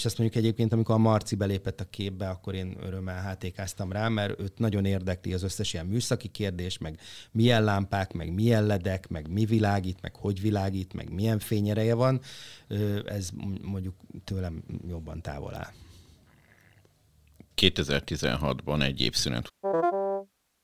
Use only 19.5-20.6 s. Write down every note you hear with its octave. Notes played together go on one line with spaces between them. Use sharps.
G3
E3
F4
G3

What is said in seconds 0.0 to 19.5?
ezt mondjuk egyébként, amikor a Marci belépett a képbe, akkor én örömmel hátékáztam rá, mert őt nagyon érdekli az összes ilyen műszaki kérdés, meg milyen lámpák, meg milyen ledek, meg mi világít, meg hogy világít, meg milyen fényereje van. Ez mondjuk tőlem jobban távol áll. 2016-ban egy évszünet